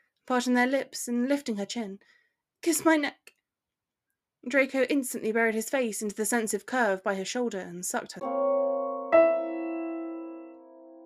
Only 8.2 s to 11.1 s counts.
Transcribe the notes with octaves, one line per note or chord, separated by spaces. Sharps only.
A#3 C4 C#5
E4 E5 E6